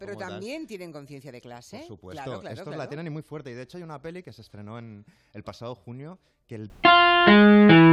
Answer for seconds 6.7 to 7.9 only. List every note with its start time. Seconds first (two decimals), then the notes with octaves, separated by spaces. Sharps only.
6.85 F4
7.27 G#3
7.69 E3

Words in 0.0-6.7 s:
Pero, como tal. también tienen conciencia de clase. Por supuesto, Claro, claro, estos claro. la tienen y muy fuerte. Y de hecho hay una peli que se estrenó en el pasado junio que el